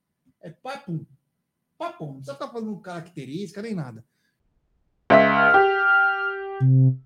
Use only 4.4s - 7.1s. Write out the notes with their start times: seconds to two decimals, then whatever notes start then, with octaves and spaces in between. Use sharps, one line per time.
5.10 C#2 E5 B6
5.36 F6
5.54 G4
6.60 C3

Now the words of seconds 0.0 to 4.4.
é papum. Papum. Não precisa ficar falando característica nem nada.